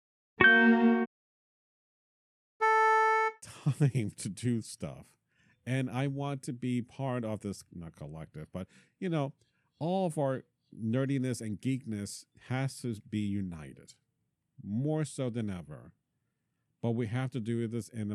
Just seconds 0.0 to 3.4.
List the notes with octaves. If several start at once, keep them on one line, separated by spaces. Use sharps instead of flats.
A#3 F#4 G6
A4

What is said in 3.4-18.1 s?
time to do stuff. And I want to be part of this not collective, but you know, all of our nerdiness and geekness has to be united. More so than ever. But we have to do this in a